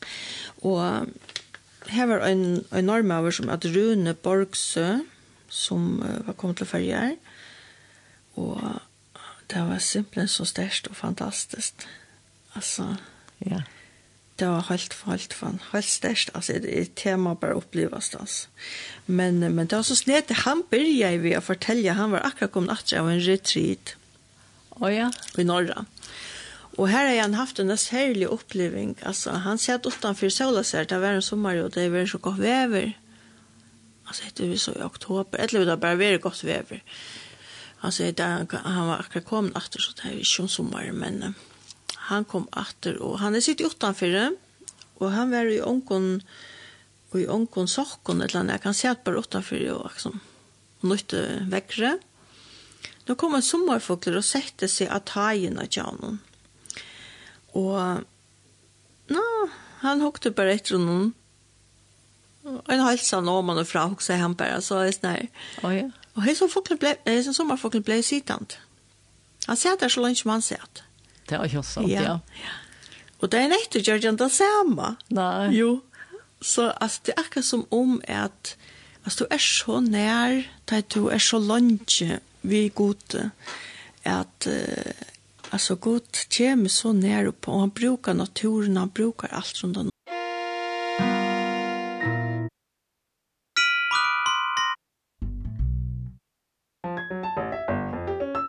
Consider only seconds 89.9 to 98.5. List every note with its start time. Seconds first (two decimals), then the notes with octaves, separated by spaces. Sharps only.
90.08 F4 A#4
90.99 G3 B3
92.00 A#2 E4 A#6
93.56 F6 B6 D7 D#7 F#7
93.91 B5 D6 D#6 F#6
94.04 D7
94.26 C6
94.57 C6 A#6
95.22 G1
95.45 A2
95.59 B1
96.84 F3
96.97 G#6
97.10 F#3
97.23 A5
97.37 A1
97.52 E5
97.68 G1
97.93 F2
98.07 G4
98.20 C#4
98.35 E6